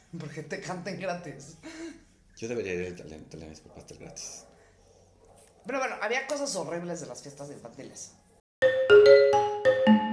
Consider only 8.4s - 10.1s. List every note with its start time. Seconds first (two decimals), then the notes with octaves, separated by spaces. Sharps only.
8.62 C5
8.90 G#4
9.06 C#5
9.33 G#5
9.65 C5
9.87 A3